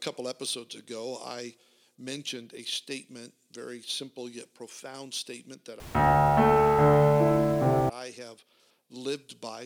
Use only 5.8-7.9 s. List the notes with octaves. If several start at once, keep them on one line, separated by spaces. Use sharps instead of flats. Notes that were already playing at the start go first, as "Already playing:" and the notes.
D2
A3
D3
E4
C3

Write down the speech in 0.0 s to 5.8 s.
couple episodes ago, I mentioned a statement, very simple yet profound statement that